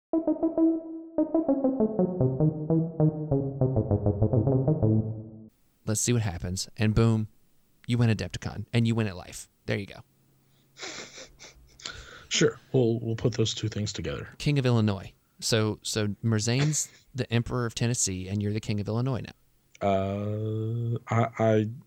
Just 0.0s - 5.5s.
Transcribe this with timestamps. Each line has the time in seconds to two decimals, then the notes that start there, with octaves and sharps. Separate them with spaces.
0.13 E4
0.27 D#4
0.43 E4
0.57 E4
1.18 D#4
1.34 E4
1.48 C#4
1.64 C4
1.80 A3
1.99 F#3
2.20 C3
2.40 D#3
2.70 E3
3.00 D#3
3.31 C#3
3.61 C3
3.76 A2
3.91 G#2
4.06 G#2
4.22 A2
4.33 C3
4.37 A2
4.47 C#3
4.52 C3
4.68 D#3
4.82 A2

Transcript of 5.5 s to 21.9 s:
Let's see what happens. And boom, you win Adepticon and you win at life. There you go. Sure. We'll we'll put those two things together. King of Illinois. So so Merzane's the Emperor of Tennessee and you're the King of Illinois now. Uh I I,